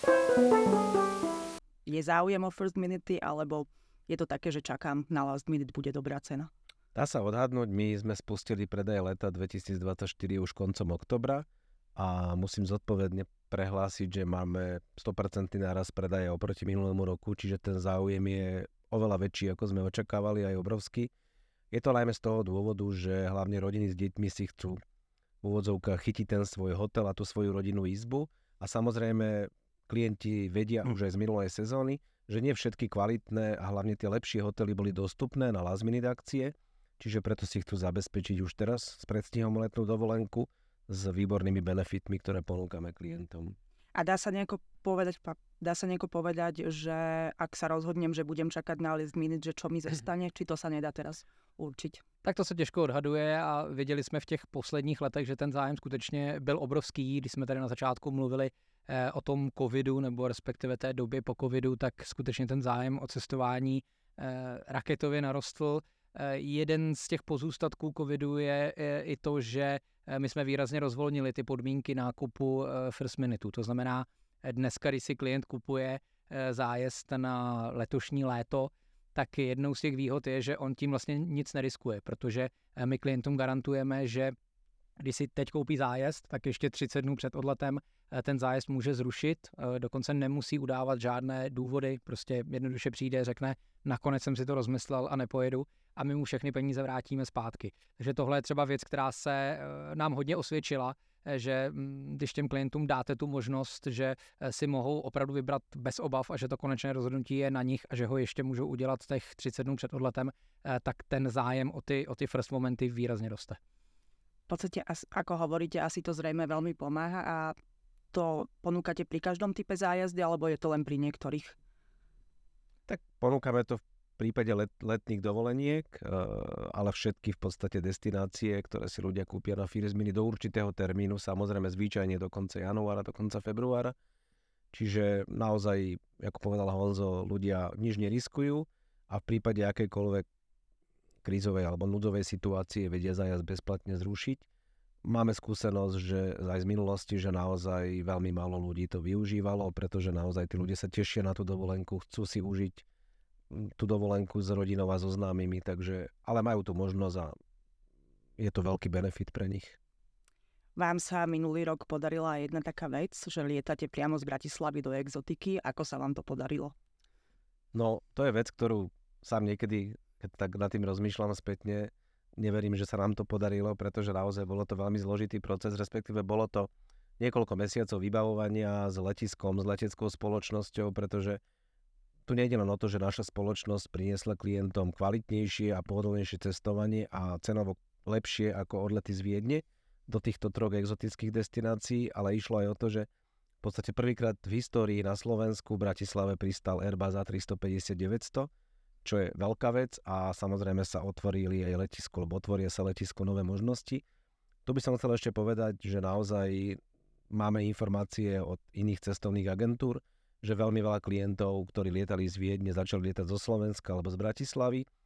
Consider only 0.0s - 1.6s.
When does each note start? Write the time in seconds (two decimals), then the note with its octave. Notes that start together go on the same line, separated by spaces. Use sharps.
0.04 C#5
0.08 E4 C5
0.29 B4
0.37 B3
0.51 A4
0.66 G3
0.73 G#4
0.94 G4
1.23 E4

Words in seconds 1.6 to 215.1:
Je záujem o first minute, alebo je to také, že čakám na last minute, bude dobrá cena? Dá sa odhadnúť, my sme spustili predaj leta 2024 už koncom oktobra a musím zodpovedne prehlásiť, že máme 100% náraz predaje oproti minulému roku, čiže ten záujem je oveľa väčší, ako sme očakávali, aj obrovský. Je to najmä z toho dôvodu, že hlavne rodiny s deťmi si chcú úvodzovkách chytí ten svoj hotel a tú svoju rodinnú izbu a samozrejme klienti vedia hm. už aj z minulej sezóny, že nie všetky kvalitné a hlavne tie lepšie hotely boli dostupné na last minute akcie, čiže preto si chcú zabezpečiť už teraz s predstihom letnú dovolenku s výbornými benefitmi, ktoré ponúkame klientom. A dá sa nejako povedať, dá sa nejako povedať, že ak sa rozhodnem, že budem čakať na list minute, že čo mi zostane, či to sa nedá teraz určiť? Tak to se těžko odhaduje a viděli jsme v těch posledních letech, že ten zájem skutečně byl obrovský. Když jsme tady na začátku mluvili eh, o tom covidu, nebo respektive té době po covidu, tak skutečně ten zájem o cestování eh, raketově narostl. Eh, jeden z těch pozůstatků covidu je i to, že my jsme výrazně rozvolnili ty podmínky nákupu first minute. To znamená, dneska, když si klient kupuje zájezd na letošní léto, tak jednou z těch výhod je, že on tím vlastně nic neriskuje, protože eh, my klientům garantujeme, že když si teď koupí zájezd, tak ještě 30 dnů před odletem eh, ten zájezd může zrušit, eh, dokonce nemusí udávat žádné důvody, prostě jednoduše přijde, řekne, nakonec jsem si to rozmyslel a nepojedu a my mu všechny peníze vrátíme zpátky. Takže tohle je třeba věc, která se nám hodně osvědčila že mm, když těm klientům dáte tu možnost, že eh, si mohou opravdu vybrat bez obav a že to konečné rozhodnutí je na nich a že ho ještě můžou udělat těch 30 dnů před odletem, eh, tak ten zájem o ty, o ty first momenty výrazně roste. V podstate, ako hovoríte, asi to zrejme veľmi pomáha a to ponúkate pri každom type zájazdy, alebo je to len pri niektorých? Tak ponúkame to v prípade let, letných dovoleniek, eh, ale všetky v podstate destinácie, ktoré si ľudia kúpia na First Mini do určitého termínu, samozrejme zvyčajne do konca januára, do konca februára. Čiže naozaj, ako povedal Honzo, ľudia nič neriskujú a v prípade akejkoľvek krízovej alebo núdzovej situácie vedia zájazd bezplatne zrušiť. Máme skúsenosť, že aj z minulosti, že naozaj veľmi málo ľudí to využívalo, pretože naozaj tí ľudia sa tešia na tú dovolenku, chcú si užiť tú dovolenku s rodinou a so známymi, takže, ale majú tu možnosť a je to veľký benefit pre nich. Vám sa minulý rok podarila jedna taká vec, že lietate priamo z Bratislavy do exotiky. Ako sa vám to podarilo? No, to je vec, ktorú sám niekedy, keď tak nad tým rozmýšľam spätne, neverím, že sa nám to podarilo, pretože naozaj bolo to veľmi zložitý proces, respektíve bolo to niekoľko mesiacov vybavovania s letiskom, s leteckou spoločnosťou, pretože tu nejde len o to, že naša spoločnosť priniesla klientom kvalitnejšie a pohodlnejšie cestovanie a cenovo lepšie ako odlety z Viedne do týchto troch exotických destinácií, ale išlo aj o to, že v podstate prvýkrát v histórii na Slovensku v Bratislave pristal Airbus A350-900, čo je veľká vec a samozrejme sa otvorili aj letisko, lebo otvoria sa letisko nové možnosti. Tu by som chcel ešte povedať, že naozaj máme informácie od iných cestovných agentúr, že veľmi veľa klientov, ktorí lietali z Viedne, začali lietať zo Slovenska alebo z Bratislavy,